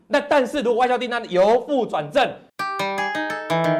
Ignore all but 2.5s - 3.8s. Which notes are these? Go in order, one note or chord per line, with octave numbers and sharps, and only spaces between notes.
G4
G3
G#4
D#4
A4
E3
D#3